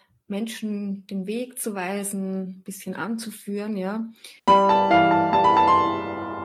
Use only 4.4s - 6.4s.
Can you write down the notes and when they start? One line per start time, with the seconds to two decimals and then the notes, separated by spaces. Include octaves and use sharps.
4.48 G3 B5
4.69 A5
4.90 E3 F5
5.11 A5
5.33 G3 A5
5.44 B5
5.57 A5
5.68 C6